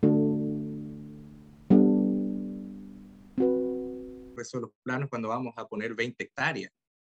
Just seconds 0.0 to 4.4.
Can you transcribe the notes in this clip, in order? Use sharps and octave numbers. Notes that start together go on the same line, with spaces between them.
D3 A3 D4 F#4 A4
G3 B3 D4 A4
C4 F#4 B4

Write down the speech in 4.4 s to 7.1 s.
de suelos planos cuando vamos a poner 20 hectáreas.